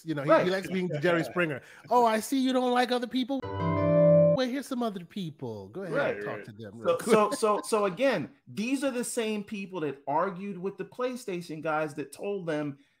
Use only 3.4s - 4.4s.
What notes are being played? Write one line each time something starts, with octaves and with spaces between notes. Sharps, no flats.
G2 B4
E3 C5
D5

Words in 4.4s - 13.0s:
Well, here's some other people. Go ahead, right, talk right. to them. So, so, so, so again, these are the same people that argued with the PlayStation guys that told them